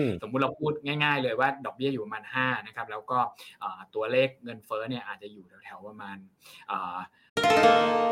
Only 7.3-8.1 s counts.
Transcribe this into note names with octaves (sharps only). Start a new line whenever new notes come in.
A#4
F4
A4
D#4
A#3